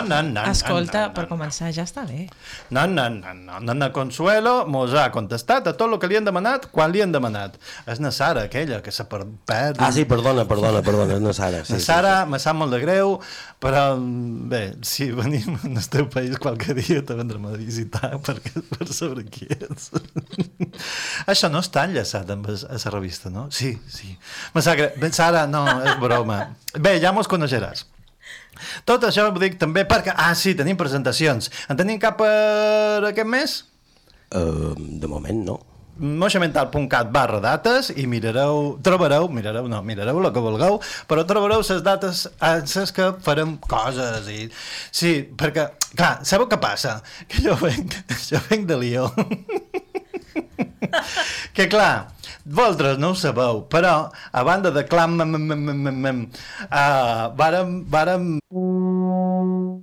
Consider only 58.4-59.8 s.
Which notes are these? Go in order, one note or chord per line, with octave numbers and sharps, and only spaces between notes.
F#3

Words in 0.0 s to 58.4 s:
no, no, Escolta, no, no, per començar ja està bé. No, no, no, no. Nana Consuelo mos ha contestat a tot el que li han demanat quan li han demanat. És na Sara, aquella, que se per- perd. Ah, sí, perdona, perdona, perdona, és na Sara. Sí, La Sara, me sap molt de greu, però bé, si venim al teu país qualque dia te vendrem a visitar perquè, per saber qui ets. Això no està enllaçat amb la revista, no? Sí, sí. Me sap greu. Sara, no, és broma. Bé, ja mos coneixeràs. Tot això ho dic també perquè... Ah, sí, tenim presentacions. En tenim cap per aquest mes? Uh, de moment, no. moixamental.cat barra dates i mirareu, trobareu, mirareu, no, mirareu el que vulgueu, però trobareu les dates en les que farem coses i... Sí, perquè, clar, sabeu què passa? Que jo venc, jo venc de Lió. que clar, vosaltres no ho sabeu, però a banda de clam mem, mem, mem, uh, vàrem, vàrem